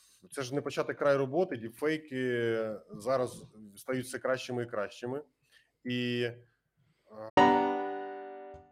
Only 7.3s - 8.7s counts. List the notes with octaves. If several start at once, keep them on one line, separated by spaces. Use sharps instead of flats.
G3 B3 D4 F#5 A#5 B5